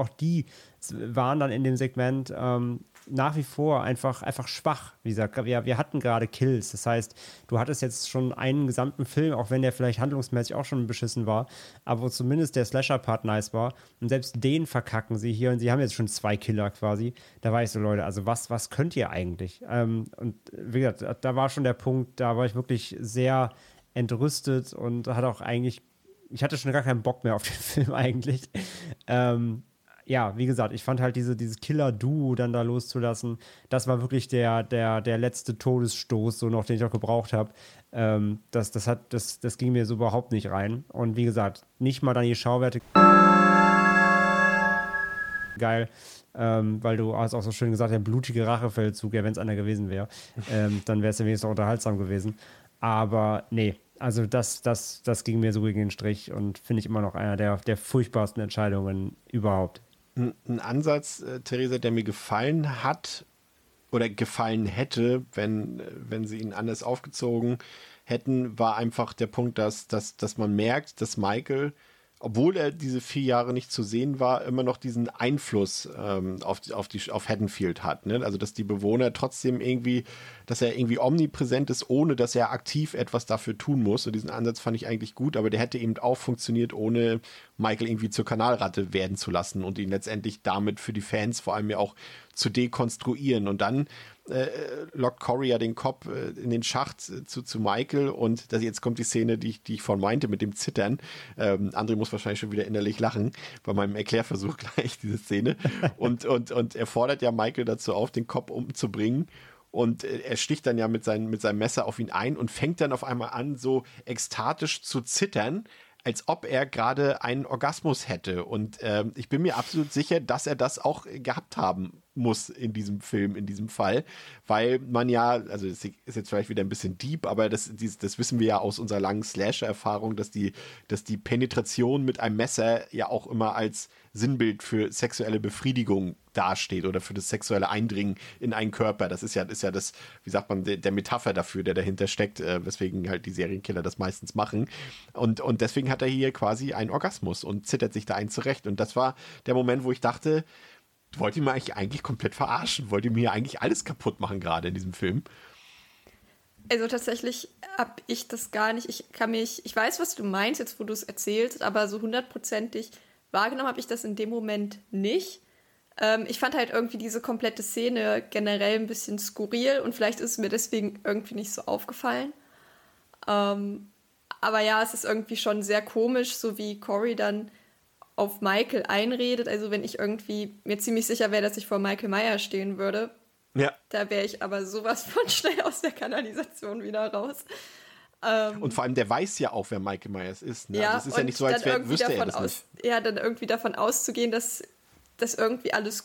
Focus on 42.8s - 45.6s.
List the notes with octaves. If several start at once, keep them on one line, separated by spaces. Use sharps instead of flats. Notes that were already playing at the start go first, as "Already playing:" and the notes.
F3 G3 D4 C#5 F5 A5 E6 G#6